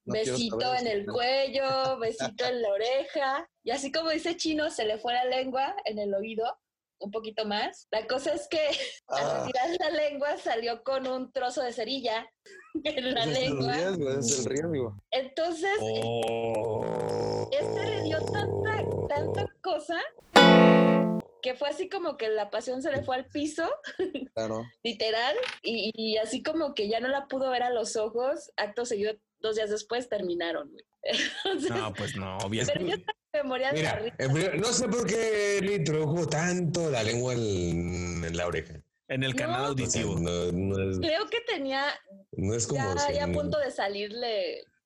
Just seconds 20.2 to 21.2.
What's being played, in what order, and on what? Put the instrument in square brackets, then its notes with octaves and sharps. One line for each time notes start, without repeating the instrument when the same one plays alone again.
[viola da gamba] F3 A3 [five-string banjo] C#4 B4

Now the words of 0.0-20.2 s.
No besito en el cuello, besito en la oreja. Y así como dice Chino, se le fue la lengua en el oído un poquito más. La cosa es que al Ah. retirar la lengua salió con un trozo de cerilla en la el lengua. riesgo, es el riesgo. Entonces, Oh. este le dio tanta, tanta cosa